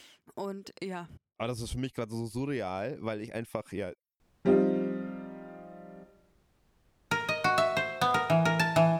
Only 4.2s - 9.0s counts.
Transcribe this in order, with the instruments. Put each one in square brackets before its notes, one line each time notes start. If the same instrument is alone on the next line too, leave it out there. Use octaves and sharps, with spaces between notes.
[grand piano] F3 G3 C4 D#4 F4
[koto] A#4
D#5
F#4
E5
C5
B3
A#4
E3
A#4
A5
E3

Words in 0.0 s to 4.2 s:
Und ja, Aber das ist für mich gerade so surreal, weil ich einfach ja